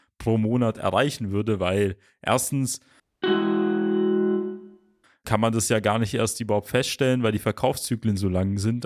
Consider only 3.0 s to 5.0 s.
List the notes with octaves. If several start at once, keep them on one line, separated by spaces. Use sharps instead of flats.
G#3 E4 F#4